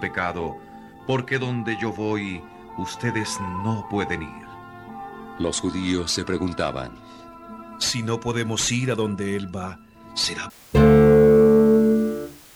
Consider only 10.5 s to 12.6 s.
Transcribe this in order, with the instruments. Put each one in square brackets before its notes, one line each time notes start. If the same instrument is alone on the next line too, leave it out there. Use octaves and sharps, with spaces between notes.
[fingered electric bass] D2 [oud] D3 F4 C5 [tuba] A3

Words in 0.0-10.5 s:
pecado, porque donde yo voy, ustedes no pueden ir. Los judíos se preguntaban, Si no podemos ir a donde Él va, ¿será